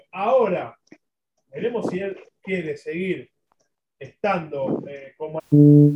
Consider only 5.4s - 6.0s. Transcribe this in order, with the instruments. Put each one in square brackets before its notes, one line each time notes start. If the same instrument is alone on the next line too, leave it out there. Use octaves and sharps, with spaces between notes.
[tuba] D3